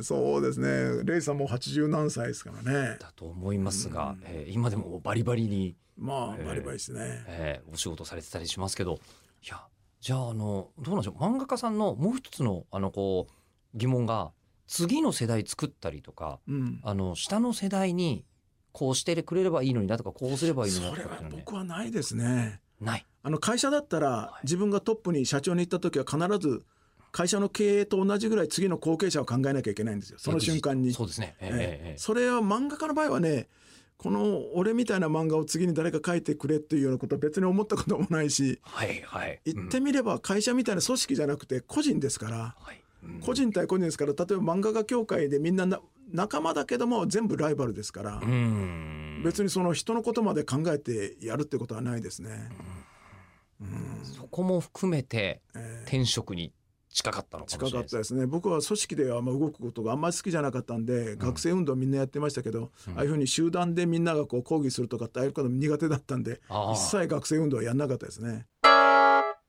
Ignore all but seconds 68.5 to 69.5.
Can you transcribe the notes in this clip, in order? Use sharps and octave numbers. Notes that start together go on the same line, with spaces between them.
C#4 G#4 A#4 D5 E5